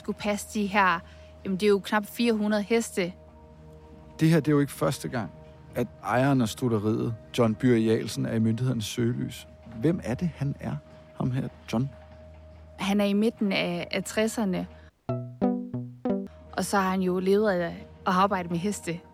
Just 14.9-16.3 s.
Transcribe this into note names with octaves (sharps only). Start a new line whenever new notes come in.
B2 E5
G3 B3
B2
G3 B3